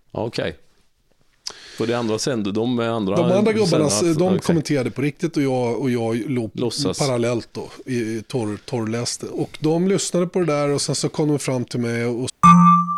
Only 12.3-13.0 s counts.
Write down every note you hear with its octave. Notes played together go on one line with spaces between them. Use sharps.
F3 D6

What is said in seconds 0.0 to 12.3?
Okej. För det andra sände de med andra... De andra gubbarna, de okej. kommenterade på riktigt och jag, och jag låg Låtsas. parallellt då, i, i torr, torrläste. Och de lyssnade på det där och sen så kom de fram till mig och